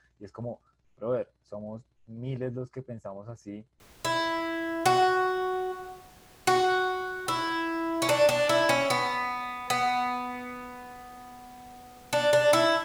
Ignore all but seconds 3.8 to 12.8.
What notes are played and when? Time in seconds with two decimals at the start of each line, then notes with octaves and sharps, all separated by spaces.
4.05 E4
4.86 F#4
6.47 F#4
7.28 E4
8.02 C#4
8.09 D4
8.29 D4
8.49 E4
8.69 C#4
8.90 B3
9.70 B3
12.13 D4
12.33 D4
12.53 E4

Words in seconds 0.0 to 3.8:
Y es como, brother, somos miles los que pensamos así.